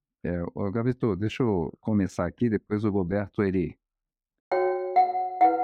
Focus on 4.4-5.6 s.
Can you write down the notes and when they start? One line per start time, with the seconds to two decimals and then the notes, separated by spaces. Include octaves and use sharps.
4.51 F#4 C#5 G5
4.96 F#5
5.41 E4 B4 F#5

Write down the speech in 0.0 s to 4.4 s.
É, Gabito, deixa eu começar aqui, depois o Roberto ele